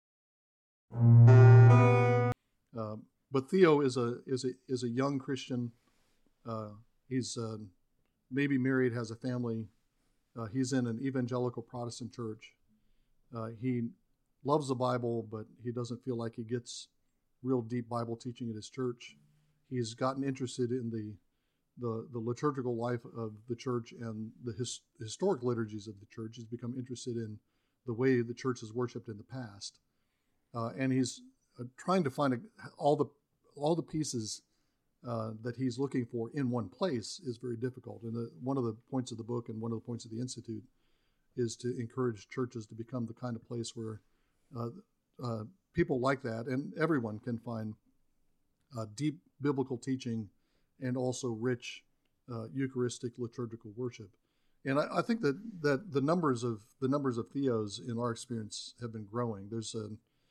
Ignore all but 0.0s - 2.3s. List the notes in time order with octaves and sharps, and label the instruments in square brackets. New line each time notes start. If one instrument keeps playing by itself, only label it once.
[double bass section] A#2
[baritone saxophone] C3
B3